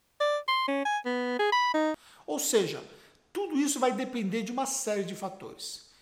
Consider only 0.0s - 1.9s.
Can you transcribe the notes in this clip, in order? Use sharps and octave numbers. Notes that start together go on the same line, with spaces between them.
D5
C6
C#4
G#5
B3
G#4
B5
D#4